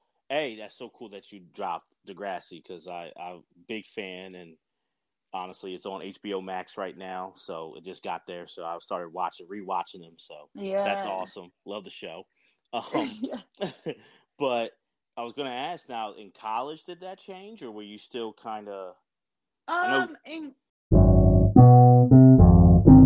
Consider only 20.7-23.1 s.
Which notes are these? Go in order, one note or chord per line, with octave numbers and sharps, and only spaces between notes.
G#1 F#2
B2 B3
C3
G#1 F2
G1 C2 D#3 C4